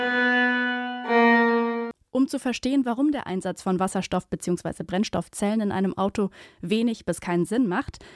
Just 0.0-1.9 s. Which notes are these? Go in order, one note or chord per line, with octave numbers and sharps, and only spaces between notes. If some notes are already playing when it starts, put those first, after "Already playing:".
Already playing: B3
A#3